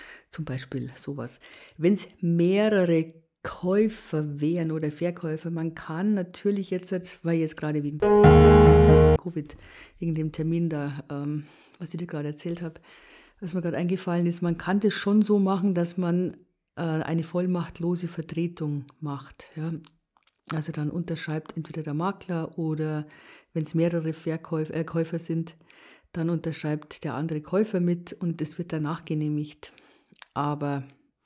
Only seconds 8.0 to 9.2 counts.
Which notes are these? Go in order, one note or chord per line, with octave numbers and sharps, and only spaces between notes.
G#3
D#2
G#3
D#2
D#3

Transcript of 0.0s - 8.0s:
zum Beispiel sowas. Wenn es mehrere Käufer wären oder Verkäufer, man kann natürlich jetzt, weil jetzt gerade wegen